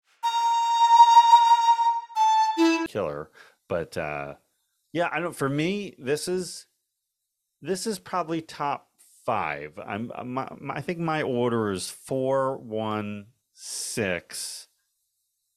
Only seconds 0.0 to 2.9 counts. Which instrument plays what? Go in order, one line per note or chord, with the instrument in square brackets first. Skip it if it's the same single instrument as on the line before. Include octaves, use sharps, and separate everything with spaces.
[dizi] A#5
A5
E4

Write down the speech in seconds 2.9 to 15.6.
killer but uh yeah i don't for me this is this is probably top five i'm, I'm my, i think my order is four one six